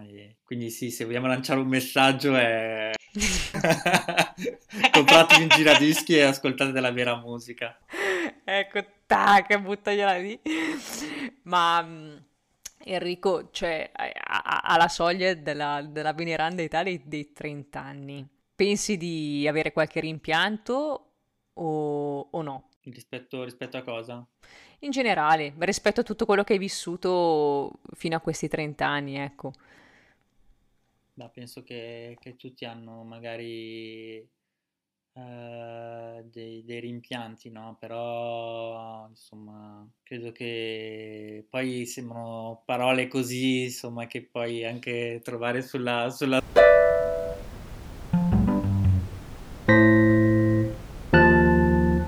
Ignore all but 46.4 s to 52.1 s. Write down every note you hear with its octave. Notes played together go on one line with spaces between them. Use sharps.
B4 D5 E5
F3
C2 A2 F#3 G#3
G3 B3 D4
G2
F#2
A2 C5 A#6 B6
D#2 F3 A5 F#6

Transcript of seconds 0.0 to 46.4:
E quindi sì, se vogliamo lanciare un messaggio è compratevi un giradischi e ascoltate della vera musica. Ecco, tac, buttagliela lì. Ma mm, Enrico, cioè, alla soglia della, della veneranda età dei, dei 30 anni, pensi di avere qualche rimpianto o, o no? Rispetto, rispetto, a cosa? In generale, rispetto a tutto quello che hai vissuto fino a questi 30 anni, ecco. Ma penso che, che tutti hanno magari Uh, dei, dei, rimpianti, no? Però insomma credo che poi sembrano parole così, insomma, che puoi anche trovare sulla, sulla